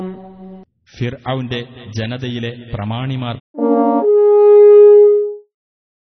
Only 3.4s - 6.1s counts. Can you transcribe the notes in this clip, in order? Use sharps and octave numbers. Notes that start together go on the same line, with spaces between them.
A#3 C#4 D4
G#4